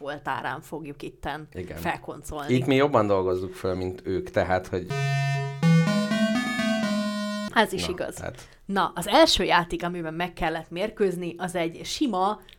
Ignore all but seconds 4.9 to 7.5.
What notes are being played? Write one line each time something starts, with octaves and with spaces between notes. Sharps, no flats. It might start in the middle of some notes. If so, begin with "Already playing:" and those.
Already playing: C#3
E3
G#3
A3
B3
B3
A3
G#3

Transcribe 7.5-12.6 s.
Ez is na, igaz. Tehát... Na, az első játék, amiben meg kellett mérkőzni, az egy sima